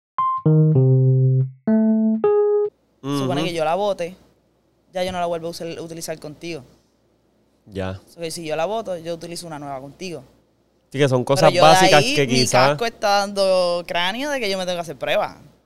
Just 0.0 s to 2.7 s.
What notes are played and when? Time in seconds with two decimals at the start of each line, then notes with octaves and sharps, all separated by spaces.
0.18 C6
0.46 D#3
0.75 C3
1.68 A3
2.24 G#4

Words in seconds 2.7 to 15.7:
supone que yo la bote, ya yo no la vuelvo a usar- utilizar contigo. Ya. So que si yo la boto, yo utilizo una nueva contigo. Sí, que son Pero cosas de básicas ahí, que Mi quizás. casco está dando cráneo de que yo me tengo que hacer pruebas.